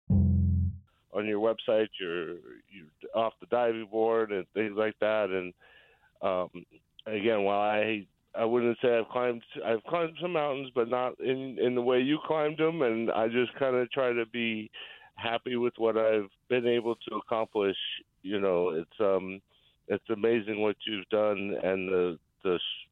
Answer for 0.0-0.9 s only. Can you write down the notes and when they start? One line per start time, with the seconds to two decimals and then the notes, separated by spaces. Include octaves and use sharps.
0.10 F2 C3 G3